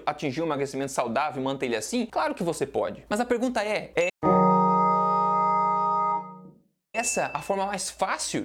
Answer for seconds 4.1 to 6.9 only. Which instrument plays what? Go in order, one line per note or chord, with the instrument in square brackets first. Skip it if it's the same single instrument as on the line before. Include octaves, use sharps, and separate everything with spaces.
[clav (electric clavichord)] D#3 F#3 [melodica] D#4 G#4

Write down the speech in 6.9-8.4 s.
essa a forma mais fácil